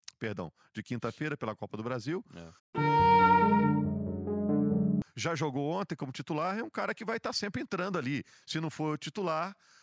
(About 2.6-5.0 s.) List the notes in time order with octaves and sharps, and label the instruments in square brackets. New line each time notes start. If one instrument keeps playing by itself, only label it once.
[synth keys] D3 [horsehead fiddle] A#4
[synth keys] F#2
F#2
G#3
D3
F#2
F#2
G#3
D3
F#2